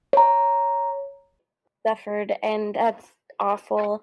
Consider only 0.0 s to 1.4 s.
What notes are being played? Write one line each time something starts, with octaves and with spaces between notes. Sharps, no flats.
C#5 A#5